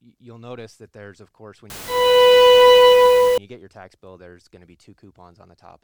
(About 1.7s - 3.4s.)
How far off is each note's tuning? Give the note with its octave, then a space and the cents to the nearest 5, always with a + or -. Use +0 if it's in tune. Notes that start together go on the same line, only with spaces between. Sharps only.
B4 +10 B5 +0